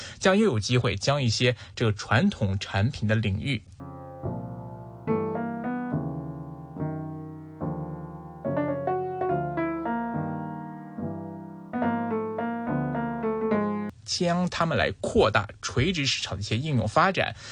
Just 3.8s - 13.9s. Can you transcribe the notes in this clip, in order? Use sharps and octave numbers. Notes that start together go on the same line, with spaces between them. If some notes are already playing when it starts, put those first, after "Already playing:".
Already playing: F2 C#3 F3
C2 A#2 F3
G2 E3 A3
A#3
B3
D#2 C#3 E3
F#2 D#3
D#2 D3 F3
F#2 C#3 F3 C#4
D4
C#4
F#4
F#4
D2 D3 F3 F4
E4
A#3
G2 D#3
G2 E3
B3
G#2 F3 A#3
A3
A#3
D2 D3 F3 B3
A#3
A3
A3
G#2 F3 G#3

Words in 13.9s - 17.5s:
将它们来扩大垂直市场的一些应用发展，